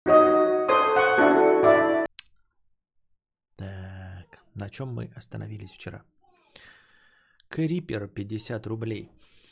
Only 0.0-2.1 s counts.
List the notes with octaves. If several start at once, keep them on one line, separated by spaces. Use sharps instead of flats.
D#4 F#4 C#5 D#5
A4 C5 C#5 C6 D#6
F#5 C#6
D4 E4 F#4 A4
E4 D5 E5